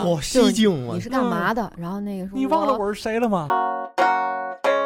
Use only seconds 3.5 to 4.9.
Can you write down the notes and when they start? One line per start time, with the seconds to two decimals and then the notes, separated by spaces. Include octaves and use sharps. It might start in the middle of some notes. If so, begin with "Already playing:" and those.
Already playing: F#3 A#3 C#4 F#4
3.98 F#3 A#3 C#4 F#4
4.64 C#3 G#3 C#4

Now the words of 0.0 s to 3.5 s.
嚯，西京啊你！是干嘛的？”然后那个说：“你忘了我我是谁了吗？